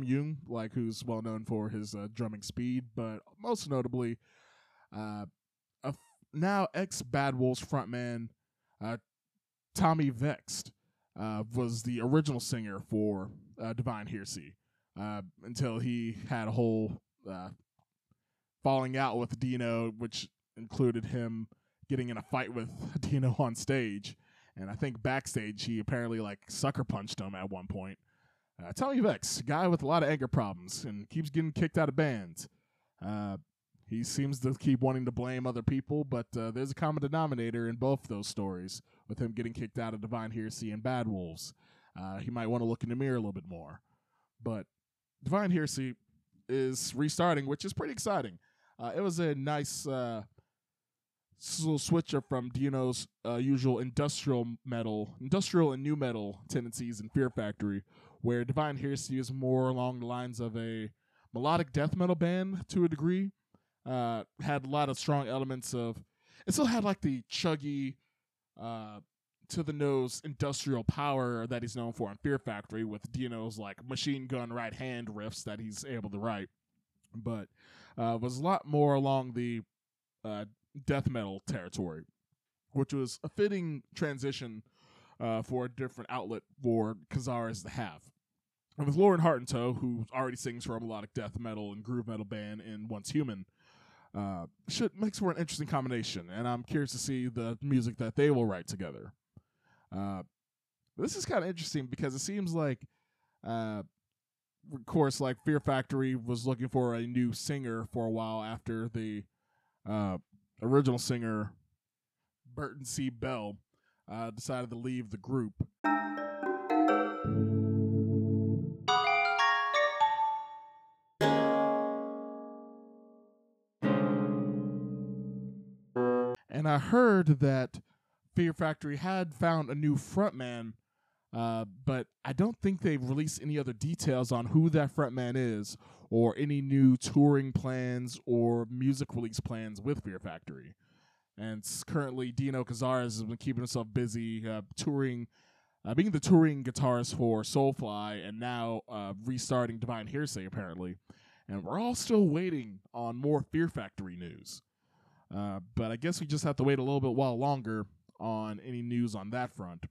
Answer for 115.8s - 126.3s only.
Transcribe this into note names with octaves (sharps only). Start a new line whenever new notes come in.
D4 E5 A#5 E6
D5
C#4 F#4
D#4 A#4 F5 F#5
G#4 B4 C#5 E6
G#2 C#3 E3 A3
G#4 F#5 B5 D6 D#6 F#6
F5 G5
F6
A#5 C#6 G#6 A#6
D5 D6 A#6 C#7
A5
G#3 A#3 C#4
C2 D3 G#3 C#4 G#4 C5
B2